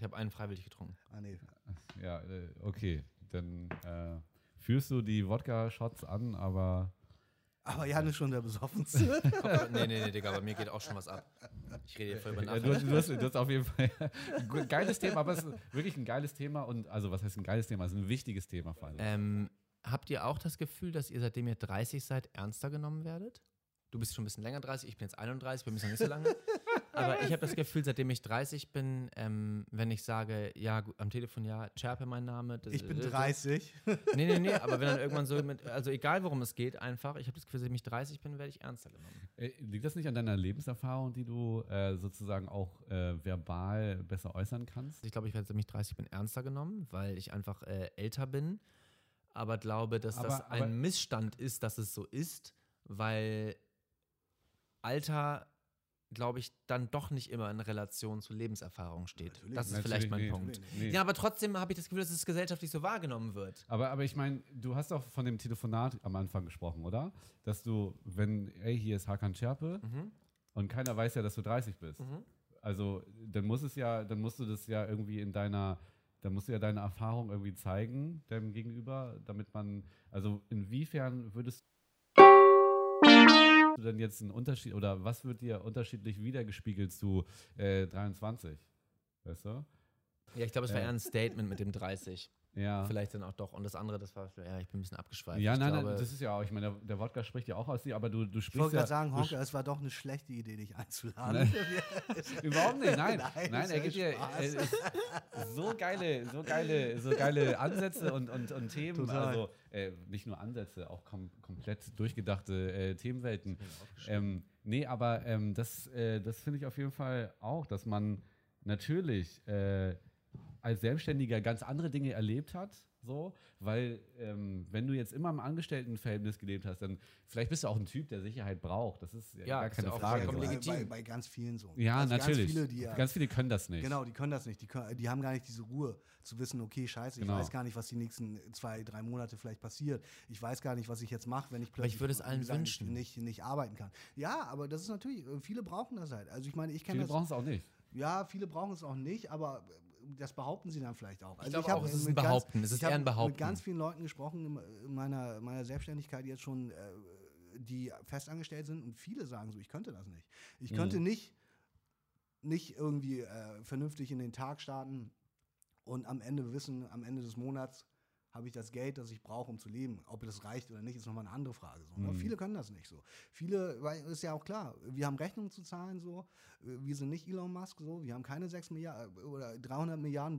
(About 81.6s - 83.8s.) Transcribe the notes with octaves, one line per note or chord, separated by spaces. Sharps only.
G4 C#5
A#3 D4
D#4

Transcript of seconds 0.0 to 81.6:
Ich habe einen freiwillig getrunken. Ah, nee. Ja, äh, okay. Dann äh, führst du die Wodka-Shots an, aber. Aber Jan ist schon der Besoffenste. nee, nee, nee, Digga, bei mir geht auch schon was ab. Ich rede hier voll über Ja, du, du, hast, du hast auf jeden Fall ein geiles Thema, aber es ist wirklich ein geiles Thema und also was heißt ein geiles Thema? Es ist ein wichtiges Thema vor allem. Ähm, habt ihr auch das Gefühl, dass ihr seitdem ihr 30 seid, ernster genommen werdet? Du bist schon ein bisschen länger 30, ich bin jetzt 31, wir müssen noch nicht so lange. Aber ich habe das Gefühl, seitdem ich 30 bin, ähm, wenn ich sage, ja, gut, am Telefon, ja, Cherpe mein Name. das- Ich bin das- 30. Nee, nee, nee, aber wenn dann irgendwann so mit, also egal worum es geht, einfach, ich habe das Gefühl, seitdem ich 30 bin, werde ich ernster genommen. Äh, Liegt das nicht an deiner Lebenserfahrung, die du äh, sozusagen auch äh, verbal besser äußern kannst? Ich glaube, ich werde seitdem ich 30 bin ernster genommen, weil ich einfach äh, älter bin, aber glaube, dass das Aber- aber- ein Missstand ist, dass es so ist, weil Alter, glaube ich, dann doch nicht immer in Relation zu Lebenserfahrung steht. das ist Natürlich vielleicht mein nicht. Punkt. Nee. Ja, aber trotzdem habe ich das Gefühl, dass es gesellschaftlich so wahrgenommen wird. Aber, aber ich meine, du hast doch von dem Telefonat am Anfang gesprochen, oder? Dass du, wenn, ey, hier ist Hakan Scherpe und keiner weiß ja, dass du 30 bist. Also, dann muss es ja, dann musst du das ja irgendwie in deiner, dann musst du ja deine Erfahrung irgendwie zeigen, deinem Gegenüber, damit man, also inwiefern würdest